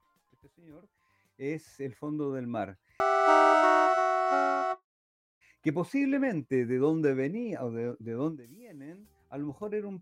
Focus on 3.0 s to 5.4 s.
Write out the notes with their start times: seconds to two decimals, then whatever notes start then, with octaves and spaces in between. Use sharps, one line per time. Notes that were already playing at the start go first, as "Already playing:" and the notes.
Already playing: G4 E5 F#5
3.27 D#4
3.63 F#4
3.96 F#4
4.31 C#4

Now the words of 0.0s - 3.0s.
este señor, es el fondo del mar.